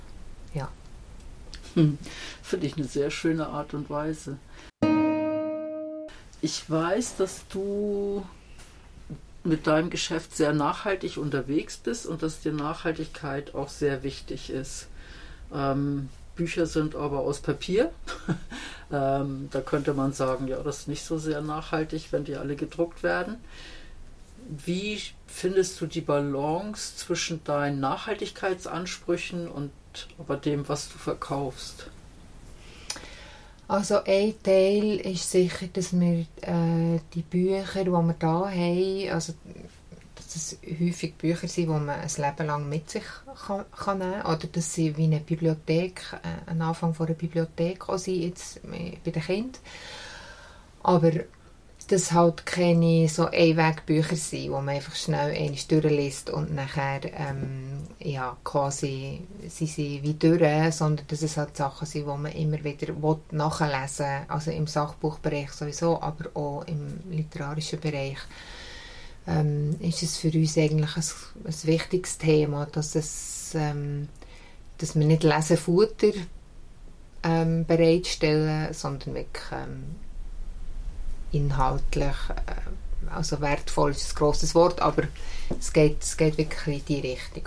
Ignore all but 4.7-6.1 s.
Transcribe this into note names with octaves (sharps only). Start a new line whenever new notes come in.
D#4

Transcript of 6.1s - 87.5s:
Ich weiß, dass du mit deinem Geschäft sehr nachhaltig unterwegs bist und dass dir Nachhaltigkeit auch sehr wichtig ist. Ähm, Bücher sind aber aus Papier. ähm, da könnte man sagen, ja, das ist nicht so sehr nachhaltig, wenn die alle gedruckt werden. Wie findest du die Balance zwischen deinen Nachhaltigkeitsansprüchen und aber dem, was du verkaufst? Also ein Teil ist sicher, dass wir äh, die Bücher, die wir hier haben, also dass es häufig Bücher sind, die man ein Leben lang mit sich kann, kann nehmen kann. Oder dass sie wie eine Bibliothek, äh, ein Anfang von einer Bibliothek auch sind, jetzt bei den Kindern. Aber dass halt keine so Einwegbücher sind, wo man einfach schnell eine durchliest und nachher ähm, ja, quasi sie sind wie durch, sondern dass es halt Sachen sind, die man immer wieder nachlesen will, also im Sachbuchbereich sowieso, aber auch im literarischen Bereich. Ähm, ist es für uns eigentlich ein, ein wichtiges Thema, dass, es, ähm, dass wir nicht Lesefutter ähm, bereitstellen, sondern wirklich ähm, inhaltlich, äh, also wertvoll ist ein grosses Wort, aber es geht, es geht wirklich in die Richtung.